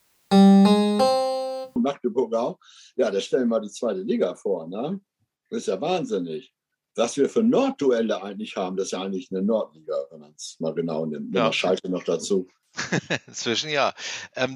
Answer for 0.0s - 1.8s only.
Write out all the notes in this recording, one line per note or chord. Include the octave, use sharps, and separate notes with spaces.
G3
G#3
C4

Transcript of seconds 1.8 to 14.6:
und Magdeburg auch, ja, da stellen wir die zweite Liga vor. Ne? Das ist ja wahnsinnig was wir für Nordduelle eigentlich haben, das ist ja eigentlich eine Nordliga, wenn man es mal genau nimmt. Ja. Schalte noch dazu. Inzwischen ja. Ähm,